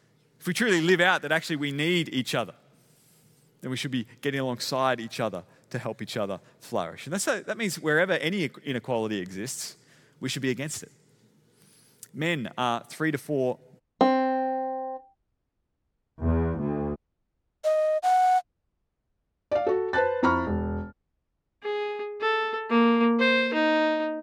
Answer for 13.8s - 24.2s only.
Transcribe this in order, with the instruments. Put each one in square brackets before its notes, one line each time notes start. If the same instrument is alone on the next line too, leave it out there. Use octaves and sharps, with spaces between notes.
[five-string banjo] C4
[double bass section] E2
D2
[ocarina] D#5
F#5
[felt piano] D5 F5
F#4 A4
B4 C5 A5 F#6 A6
F2 E4 A#5 B5 C#6 F6
E1
[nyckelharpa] G#4
A4
A#3
C5
D#4